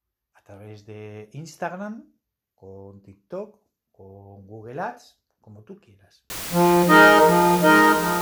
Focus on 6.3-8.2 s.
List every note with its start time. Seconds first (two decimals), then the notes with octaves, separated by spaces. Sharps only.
6.53 F3
6.89 G#3 D#4 A#4 D#5
7.26 F3
7.63 G#3 D#4 A#4 D#5
7.99 F3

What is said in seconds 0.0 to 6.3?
a través de Instagram, con TikTok, con Google Ads, como tú quieras.